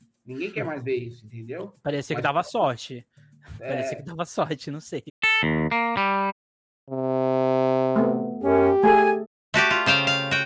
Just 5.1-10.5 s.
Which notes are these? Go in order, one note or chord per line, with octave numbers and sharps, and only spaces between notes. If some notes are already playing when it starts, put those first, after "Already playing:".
A4
D#2
A#3
G3
C3
A3 B3
F#2 C#4 G4
A3 G#4 A4 G#5
A3 F#4 G4 D5
F4
C#3 C5 F5 G5
F5
F#4 G5